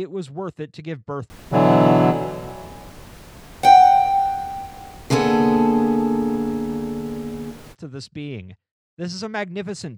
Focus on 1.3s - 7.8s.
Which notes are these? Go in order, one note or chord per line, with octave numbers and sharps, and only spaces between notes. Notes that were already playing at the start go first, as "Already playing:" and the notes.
B2 D3 E3 F#3
F#5 G5
D3 A#3 B3 G#4 A4